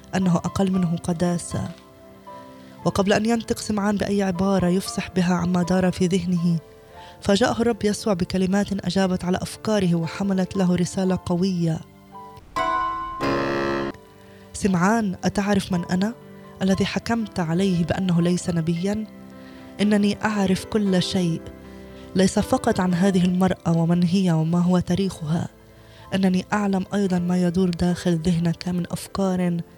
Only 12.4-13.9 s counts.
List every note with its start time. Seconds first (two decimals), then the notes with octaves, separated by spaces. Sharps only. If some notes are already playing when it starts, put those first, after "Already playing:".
12.56 E4 F#5 C6
13.21 C#2 A#2 F4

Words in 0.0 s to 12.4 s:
أنه أقل منه قداسة. وقبل أن ينطق سمعان بأي عبارة يفصح بها عما دار في ذهنه فجاءه الرب يسوع بكلمات أجابت على أفكاره وحملت له رسالة قوية.